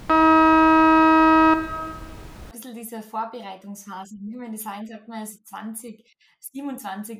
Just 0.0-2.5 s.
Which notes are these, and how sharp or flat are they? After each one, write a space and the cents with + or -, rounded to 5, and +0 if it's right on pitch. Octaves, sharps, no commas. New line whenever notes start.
D#4 +40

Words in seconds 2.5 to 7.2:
bisschen diese Vorbereitungsphase. Wie man Design sagt man, also 2027